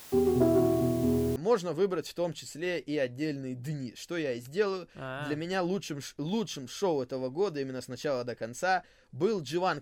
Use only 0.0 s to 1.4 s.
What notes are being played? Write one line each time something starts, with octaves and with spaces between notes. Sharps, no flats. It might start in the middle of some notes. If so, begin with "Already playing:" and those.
E2 G4
F#4
B2
E4
E2 F#4
B2
E2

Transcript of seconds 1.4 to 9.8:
Можно выбрать в том числе и отдельные дни, что я и сделаю. А, Для меня лучшим, лучшим шоу этого года, именно с начала до конца, был G1